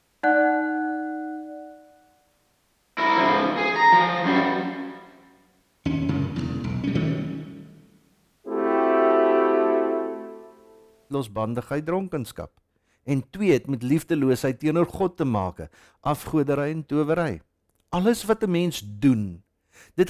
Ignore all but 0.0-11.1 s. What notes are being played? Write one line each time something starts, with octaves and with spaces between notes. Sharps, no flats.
D#4 D5 F#5 F#6
E4 A#4
G#2 F3
G#4
A#5
F3
F#2 G3
D#2 C#4
F#2 C#3
E1 B1 E2
B1
G3 C#4
D#3 G3 A3 C#4
A3 C4 E4 F#4 G4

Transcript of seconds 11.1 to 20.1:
losbandigheid, dronkenskap en twee het met liefdeloosheid teenoor God te maak, afgoderry en towery. Alles wat 'n mens doen, dit